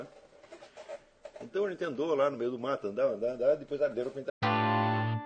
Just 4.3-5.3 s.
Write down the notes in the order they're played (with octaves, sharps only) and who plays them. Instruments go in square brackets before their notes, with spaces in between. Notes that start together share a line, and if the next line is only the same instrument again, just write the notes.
[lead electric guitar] A2 [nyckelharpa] D4 A5 [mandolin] F4 G4 B4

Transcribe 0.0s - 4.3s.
Né? Então a gente andou lá no meio do mato, andava, andava, andava depois a repente